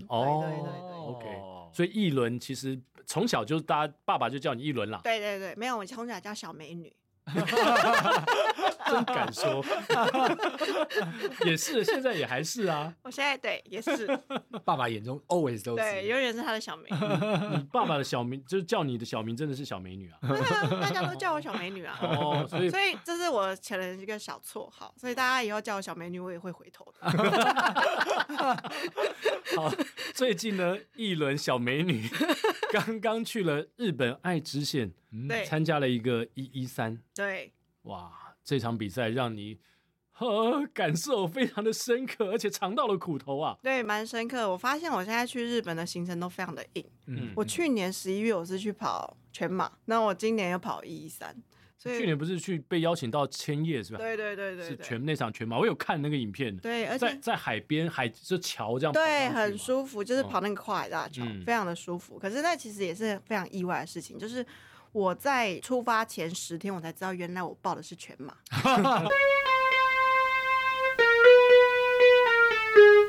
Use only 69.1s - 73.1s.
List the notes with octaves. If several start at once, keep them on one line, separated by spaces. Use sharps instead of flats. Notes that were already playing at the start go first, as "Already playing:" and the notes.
Already playing: C#5
C5
C5
A#4
B4
B4
B4
A#4
A4
G#4